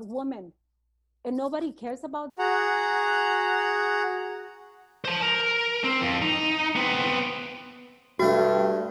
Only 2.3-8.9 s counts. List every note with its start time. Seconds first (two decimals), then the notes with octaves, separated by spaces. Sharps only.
2.39 F#4 G#4 F#5 A#5
5.05 C5 A5
5.22 A#4
5.84 C4
6.01 F2
6.22 D#4
6.76 B3 C4
8.19 G2 G3 A3 D4 F#4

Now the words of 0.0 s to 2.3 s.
women. And nobody cares about